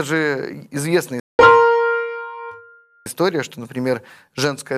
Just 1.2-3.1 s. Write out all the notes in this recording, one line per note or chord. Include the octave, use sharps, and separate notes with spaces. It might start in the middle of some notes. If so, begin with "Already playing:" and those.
A#4 C6 F6